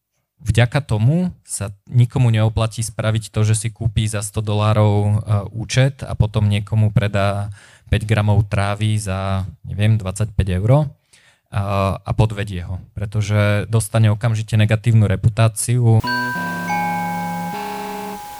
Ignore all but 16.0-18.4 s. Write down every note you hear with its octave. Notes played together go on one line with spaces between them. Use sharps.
B2 B3 B5 G6
F3 B3
G#5 C#7
G3 G#4 A5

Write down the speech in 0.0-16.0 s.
vďaka tomu sa nikomu neoplatí spraviť to, že si kúpi za 100 dolárov uh, účet a potom niekomu predá 5 gramov trávy za, neviem, 25 eur a podvedie ho, pretože dostane okamžite negatívnu reputáciu,